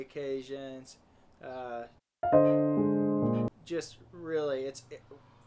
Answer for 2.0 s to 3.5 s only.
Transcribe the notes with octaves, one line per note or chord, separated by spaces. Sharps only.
F5
D3 C5 D#5
G#3
A#2